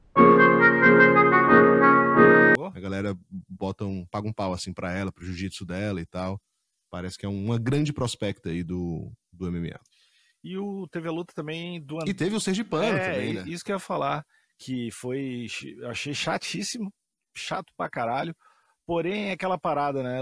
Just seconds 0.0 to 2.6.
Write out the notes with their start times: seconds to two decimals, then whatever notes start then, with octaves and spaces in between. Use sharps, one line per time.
0.16 C#3 F3 A#3 C#5
0.39 C5
0.61 A#4
0.82 C#3 F3 A#3 C5
0.99 C5
1.15 G#4
1.32 F#4
1.48 C#3 F3 A#3 D#4
1.81 C#4
2.14 C#3 F3 A#3 D#4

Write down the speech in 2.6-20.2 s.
a galera bota um, paga um pau assim pra ela, pro jiu-jitsu dela e tal, parece que é uma grande prospecta aí do, do MMA. E o, teve a luta também do E teve o Sergipano é, também, né? Isso que eu ia falar, que foi. Eu achei chatíssimo, chato pra caralho. Porém, é aquela parada, né?